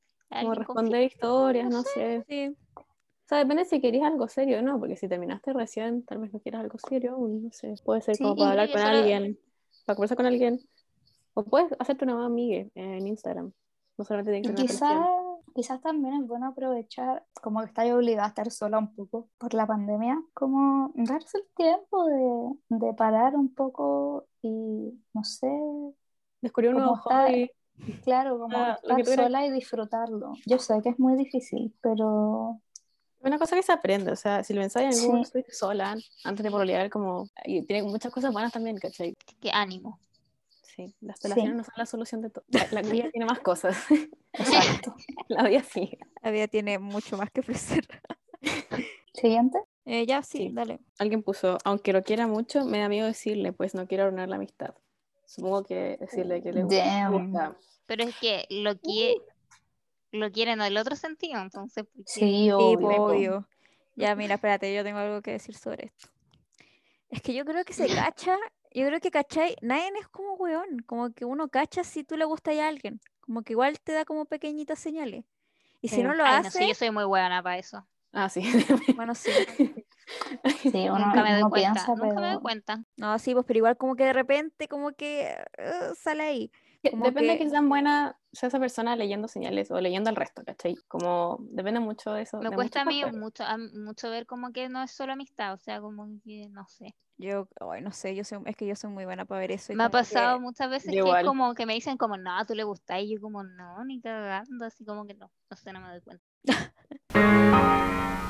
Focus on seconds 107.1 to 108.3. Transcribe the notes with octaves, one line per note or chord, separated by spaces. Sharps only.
A2 G#3 C#5 A#6
F#2 G5 A#5 D#6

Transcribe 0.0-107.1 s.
Como responder historias, No no sé. Sí, O sea, depende si querías algo serio o no, porque si terminaste recién, tal vez no quieras algo serio, no sé. Puede ser Sí, como para hablar con lo- alguien, para conversar con alguien. O puedes hacerte una nueva amiga en Instagram. No solamente tienes que quizás. Quizás también es bueno aprovechar, como que estáis obligada a estar sola un poco por la pandemia, como darse el tiempo de, de parar un poco y, no sé, Descubrí un nuevo hobby. claro, como Ah, estar sola y disfrutarlo. Yo sé que es muy difícil, pero Una cosa que se aprende, o sea, si lo pensáis en algún Sí. momento sola, antes de pololear, como, y tiene muchas cosas buenas también, ¿cachai? Qué ánimo. Sí, las Sí. relaciones no son la solución de todo. La, la vida tiene más cosas. exacto. La vida sí. La vida tiene mucho más que ofrecer. Siguiente. Eh, ya, sí, Sí. dale. Alguien puso, aunque lo quiera mucho, me da miedo decirle, pues no quiero arruinar la amistad. Supongo que decirle que le gusta. Pero es que lo quiere, lo quiere en el otro sentido, entonces. Sí, Sí, obvio. obvio. Ya, mira, espérate, yo tengo algo que decir sobre esto. Es que yo creo que se cacha, yo creo que, ¿cachai? Nadie es como weón, como que uno cacha si tú le gustas a alguien, como que igual te da como pequeñitas señales. Y si Sí. no lo Ay, no hace, sé, yo soy muy buena para eso. Ah, sí. bueno, sí. Sí, uno, Nunca me doy cuenta, piensa, nunca me doy cuenta. No, sí, pues, pero igual como que de repente, como que eh, sale ahí. Como Depende de que- que tan buena sea esa persona leyendo señales o leyendo el resto, ¿cachai? Como depende mucho de eso. Me de cuesta a mí mucho, a- mucho ver como que no es solo amistad, o sea, como que no sé. Yo, ay, no sé, yo soy, es que yo soy muy buena para ver eso. y Me ha que- pasado muchas veces yo que igual. es como que me dicen como, no, tú le gustas, y yo como, no, ni cagando, así como que no, no sé, no me doy cuenta.